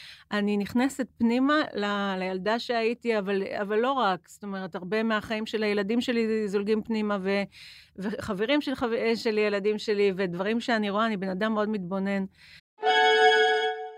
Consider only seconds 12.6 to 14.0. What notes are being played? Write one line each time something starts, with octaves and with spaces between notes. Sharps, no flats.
A4 F#5 G#6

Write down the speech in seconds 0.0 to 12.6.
אני נכנסת פנימה ל, לילדה שהייתי, אבל, אבל לא רק, זאת אומרת, הרבה מהחיים של הילדים שלי זולגים פנימה, ו, וחברים של, של ילדים שלי, ודברים שאני רואה, אני בן אדם מאוד מתבונן.